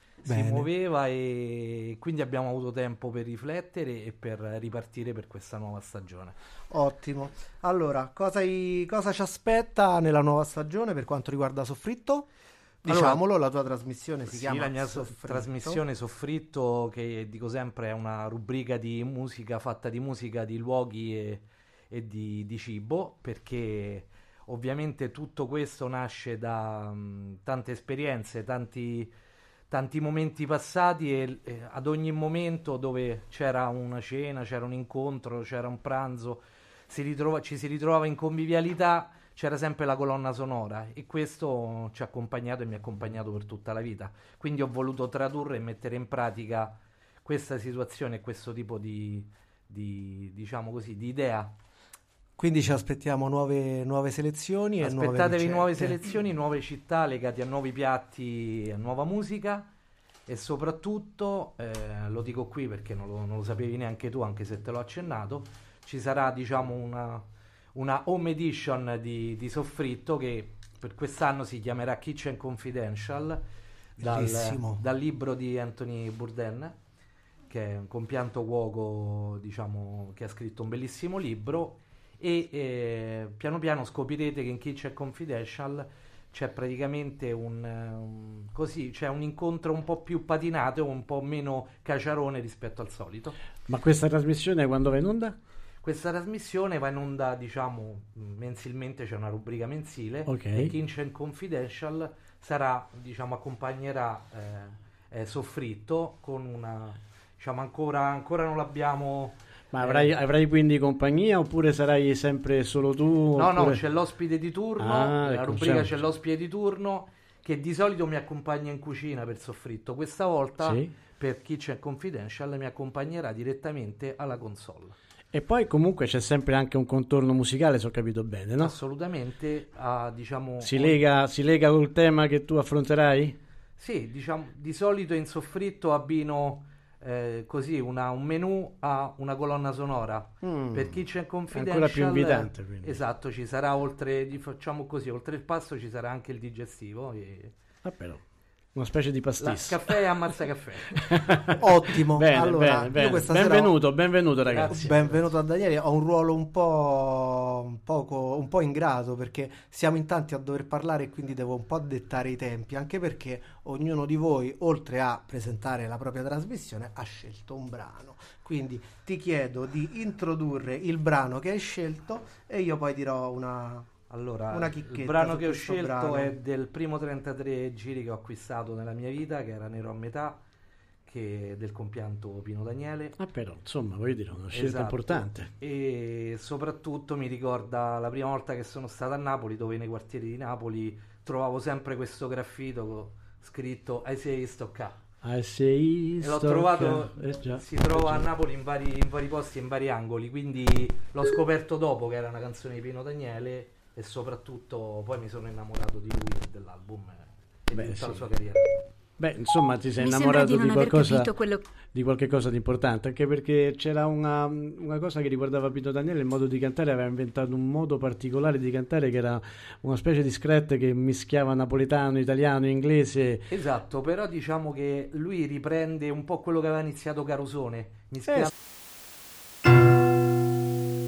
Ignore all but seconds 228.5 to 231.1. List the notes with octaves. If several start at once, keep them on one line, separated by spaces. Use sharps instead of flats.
B2 F4 E7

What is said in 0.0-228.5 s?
Bene. Si muoveva e quindi abbiamo avuto tempo per riflettere e per ripartire per questa nuova stagione. ottimo allora cosa, i- cosa ci aspetta nella nuova stagione per quanto riguarda Soffritto? Allora, Diciamolo, la tua trasmissione si Sì, chiama la mia so- Soffritto. trasmissione Soffritto, che dico sempre è una rubrica di musica fatta di musica, di luoghi e, e di, di cibo, perché ovviamente tutto questo nasce da mh, tante esperienze, tanti, tanti momenti passati e, e ad ogni momento dove c'era una cena, c'era un incontro, c'era un pranzo, si ritrova- ci si ritrovava in convivialità, c'era sempre la colonna sonora e questo ci ha accompagnato e mi ha accompagnato per tutta la vita. Quindi ho voluto tradurre e mettere in pratica questa situazione e questo tipo di, di, diciamo così, di idea. Quindi ci aspettiamo nuove, nuove selezioni e nuove Aspettatevi ricette. nuove selezioni, nuove città legate a nuovi piatti, a nuova musica. E soprattutto, eh, lo dico qui perché non lo, non lo sapevi neanche tu, anche se te l'ho accennato, ci sarà diciamo una, una home edition di, di Soffritto che per quest'anno si chiamerà Kitchen Confidential dal, dal libro di Anthony Bourdain che è un compianto cuoco diciamo, che ha scritto un bellissimo libro e eh, piano piano scoprirete che in Kitchen Confidential c'è praticamente un, un- così, c'è un incontro un po' più patinato, un po' meno caciarone rispetto al solito. Ma questa trasmissione quando va in onda? Questa trasmissione va in onda, diciamo, mensilmente, c'è una rubrica mensile Ok. e Kitchen Confidential sarà, diciamo, accompagnerà eh, eh, Soffritto con una, diciamo, ancora, ancora non l'abbiamo... Ma eh, avrai, avrai quindi compagnia oppure sarai sempre solo tu? No, no, oppure- c'è l'ospite di turno, Ah, la ecco, rubrica c'è- c'è l'ospite di turno che di solito mi accompagna in cucina per soffritto. Questa volta Sì. per Kitchen Confidential mi accompagnerà direttamente alla console. E poi comunque c'è sempre anche un contorno musicale, se ho capito bene, no? Assolutamente, a, diciamo... Si lega, si lega col tema che tu affronterai? Sì, diciamo, di solito in soffritto abbino eh, così una- un menù a una colonna sonora. Mm. Per Kitchen Confidential Ancora più invitante, quindi. Esatto, ci sarà oltre, facciamo così, oltre il pasto ci sarà anche il digestivo e Ah, però. Una specie di la, pastis. caffè e ammazza caffè. Ottimo. bene, allora, bene, io bene. sera ho- Benvenuto, benvenuto ragazzi. Grazie. Benvenuto a Daniele, ho un ruolo un po', un, poco, un po' ingrato perché siamo in tanti a dover parlare e quindi devo un po' dettare i tempi, anche perché ognuno di voi, oltre a presentare la propria trasmissione, ha scelto un brano. Quindi ti chiedo di introdurre il brano che hai scelto e io poi dirò una... Allora, Una il brano che ho scelto brano. è del primo 33 giri che ho acquistato nella mia vita, che era Nero a metà, che è del compianto Pino Daniele. Ah, però, insomma, voglio dire, una scelta Esatto. importante. E soprattutto mi ricorda la prima volta che sono stato a Napoli, dove nei quartieri di Napoli trovavo sempre questo graffito scritto I say stocca. Ah, sei E l'ho trovato, eh, già, si trova a. Napoli in vari, in vari posti, in vari angoli, quindi l'ho scoperto dopo che era una canzone di Pino Daniele e soprattutto poi mi sono innamorato di lui e dell'album eh, e Beh, di tutta la sì. sua carriera. Beh, insomma, ti sei Mi innamorato di di qualcosa, quello di qualche cosa di importante, anche perché c'era una, una cosa che riguardava Pino Daniele, il modo di cantare, aveva inventato un modo particolare di cantare che era una specie di scrette che mischiava napoletano, italiano, inglese. Esatto, però diciamo che lui riprende un po' quello che aveva iniziato Carosone, mischiando Eh